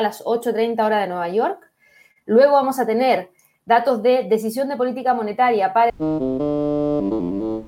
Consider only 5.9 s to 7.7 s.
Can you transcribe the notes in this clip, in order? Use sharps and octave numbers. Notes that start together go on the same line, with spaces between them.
D#3
C3
D3
G2
A2
F2
G2
A2